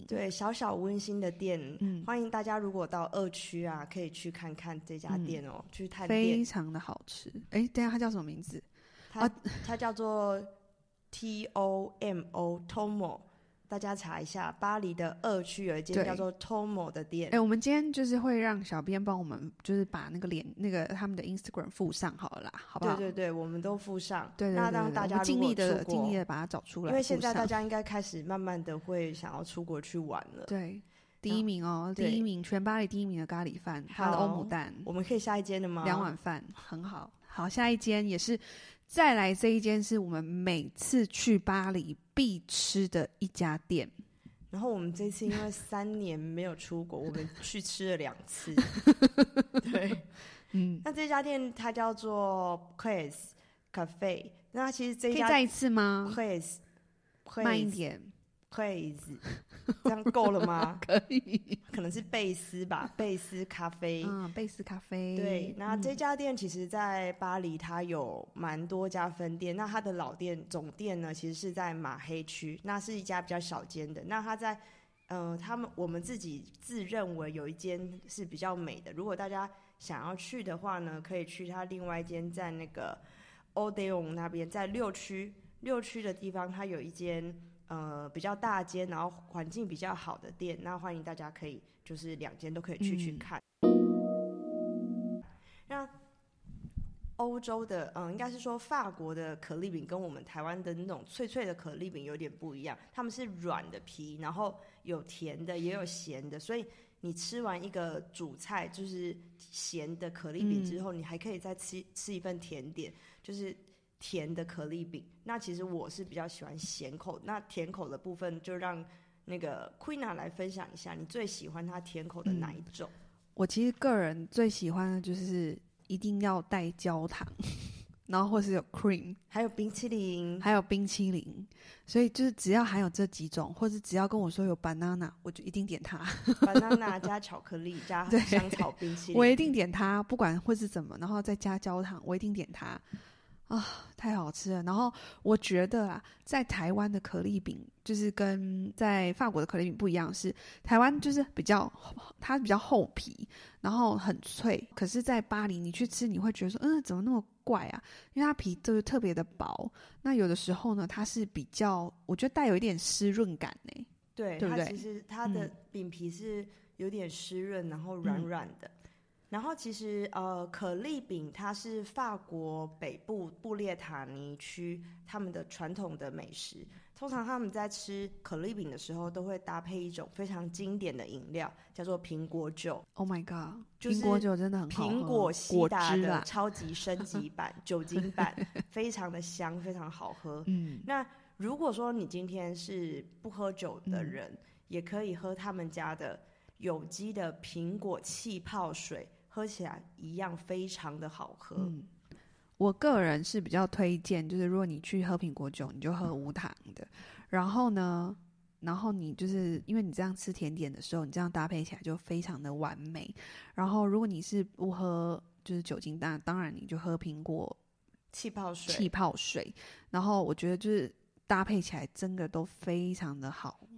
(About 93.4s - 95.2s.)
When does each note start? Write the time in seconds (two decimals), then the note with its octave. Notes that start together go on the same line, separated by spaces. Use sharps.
93.63 F#3 A#3 B3 D#4 F4 D#5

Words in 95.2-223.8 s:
嗯、那欧洲的，嗯，应该是说法国的可丽饼跟我们台湾的那种脆脆的可丽饼有点不一样，他们是软的皮，然后有甜的也有咸的，所以你吃完一个主菜就是咸的可丽饼之后，嗯、你还可以再吃吃一份甜点，就是甜的可丽饼。那其实我是比较喜欢咸口，那甜口的部分就让 那个 Queena 来分享一下，你最喜欢它甜口的哪一种？嗯、我其实个人最喜欢的就是。一定要带焦糖，然后或是有 cream，还有冰淇淋，还有冰淇淋。所以就是只要含有这几种，或是只要跟我说有 banana，我就一定点它。banana 加 巧克力加香草冰淇淋，我一定点它，不管会是怎么，然后再加焦糖，我一定点它。啊、哦，太好吃了！然后我觉得啊，在台湾的可丽饼就是跟在法国的可丽饼不一样，是台湾就是比较它比较厚皮，然后很脆。可是，在巴黎你去吃，你会觉得说，嗯，怎么那么怪啊？因为它皮就是特别的薄。那有的时候呢，它是比较，我觉得带有一点湿润感呢。对，对不对？它其实它的饼皮是有点湿润，然后软软的。嗯然后其实呃，可丽饼它是法国北部布列塔尼区他们的传统的美食。通常他们在吃可丽饼的时候，都会搭配一种非常经典的饮料，叫做苹果酒。Oh my god！苹果酒真的很好。苹果西达的超级升级版、 酒精版，非常的香，非常好喝。嗯，那如果说你今天是不喝酒的人，嗯、也可以喝他们家的有机的苹果气泡水。喝起来一样非常的好喝。嗯，我个人是比较推荐，就是如果你去喝苹果酒，你就喝无糖的。然后呢，然后你就是因为你这样吃甜点的时候，你这样搭配起来就非常的完美。然后如果你是不喝就是酒精，当当然你就喝苹果气泡水。气泡水。然后我觉得就是搭配起来真的都非常的好。